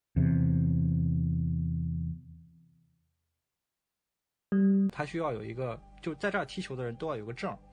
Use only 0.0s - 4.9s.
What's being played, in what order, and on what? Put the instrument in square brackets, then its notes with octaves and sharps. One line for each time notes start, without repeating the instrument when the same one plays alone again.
[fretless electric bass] E2 C3
[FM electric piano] G3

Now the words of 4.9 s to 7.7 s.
它需要有一个，就在这儿踢球的人都要有个证